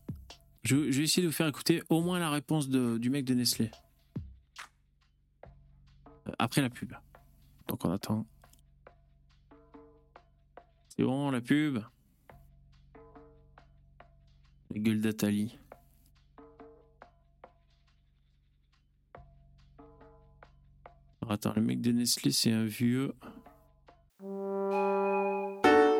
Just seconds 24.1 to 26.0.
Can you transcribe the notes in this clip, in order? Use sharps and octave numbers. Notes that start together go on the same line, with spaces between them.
G3
G#5
D4 D#4 F#4 A4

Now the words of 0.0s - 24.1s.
Je Je, vais essayer de vous faire écouter au moins la réponse de- du mec de Nestlé. Après la pub. Donc on attend. C'est bon, la pub. La gueule d'Atali. Alors, attends, le mec de Nestlé, c'est un vieux.